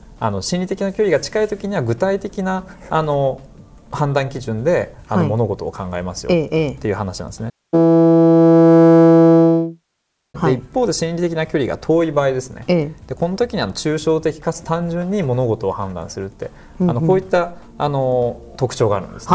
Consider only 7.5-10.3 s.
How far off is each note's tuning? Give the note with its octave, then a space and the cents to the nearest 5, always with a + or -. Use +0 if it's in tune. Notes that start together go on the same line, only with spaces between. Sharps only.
E3 +5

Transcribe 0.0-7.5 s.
あの心理的な距離が近い時には具体的なあの判断基準であの、はい物事を考えますよ、っていう話なんですね。